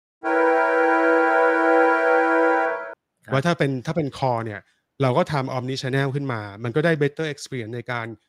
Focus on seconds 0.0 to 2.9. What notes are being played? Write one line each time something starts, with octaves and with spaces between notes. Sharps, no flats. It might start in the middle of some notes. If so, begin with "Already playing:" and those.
E4 A#4 B4 C#5 G5